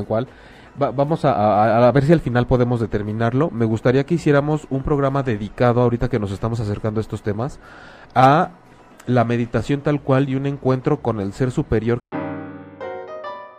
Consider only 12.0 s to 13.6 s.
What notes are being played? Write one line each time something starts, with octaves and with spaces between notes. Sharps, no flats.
G2 D#3 C#4
F#4 A#4 C5
D#5
D5 B5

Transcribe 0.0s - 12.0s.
en cuál, va- vamos a, a- a ver si al final podemos determinarlo. Me gustaría que hiciéramos un programa dedicado, ahorita que nos estamos acercando a estos temas, a la meditación tal cual y un encuentro con el ser superior